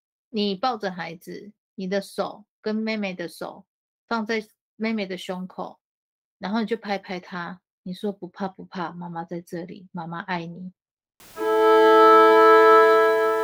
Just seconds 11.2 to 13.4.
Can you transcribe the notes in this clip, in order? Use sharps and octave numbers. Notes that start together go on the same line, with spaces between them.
E4 A4